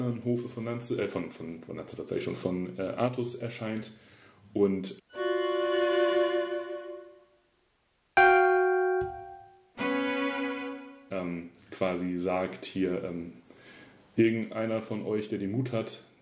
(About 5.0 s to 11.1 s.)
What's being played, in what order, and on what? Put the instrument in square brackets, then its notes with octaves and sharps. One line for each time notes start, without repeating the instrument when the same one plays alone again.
[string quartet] F4 F#4 D5 F#6
[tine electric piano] F#4 F5 G5
[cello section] B3 C#4 B4